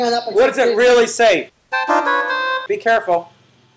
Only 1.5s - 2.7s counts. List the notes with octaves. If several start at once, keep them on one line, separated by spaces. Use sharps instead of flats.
C5 G5 A5
D4 D#4 F4
B4 C#5
C5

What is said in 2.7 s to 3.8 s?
Be careful.